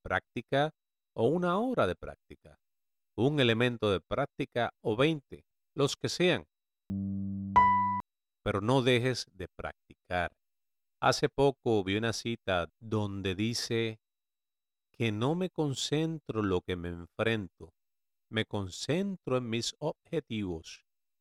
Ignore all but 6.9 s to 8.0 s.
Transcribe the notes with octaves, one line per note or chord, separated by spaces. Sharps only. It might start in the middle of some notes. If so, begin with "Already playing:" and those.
Already playing: G2
B5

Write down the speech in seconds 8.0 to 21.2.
pero no dejes de practicar. Hace poco vi una cita donde dice que no me concentro lo que me enfrento, me concentro en mis objetivos